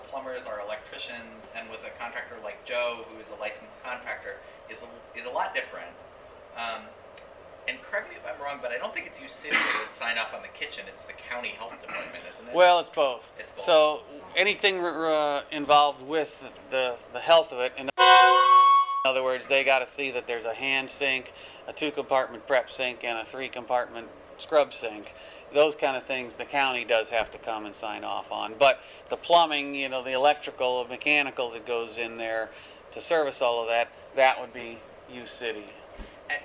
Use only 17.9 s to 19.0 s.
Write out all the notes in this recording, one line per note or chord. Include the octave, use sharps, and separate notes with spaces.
F#4 B4 C5
C#6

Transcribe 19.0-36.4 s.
other words, they got to see that there's a hand sink, a two compartment prep sink, and a three compartment scrub sink. Those kind of things the county does have to come and sign off on. But the plumbing, you know, the electrical, mechanical that goes in there to service all of that, that would be U City. And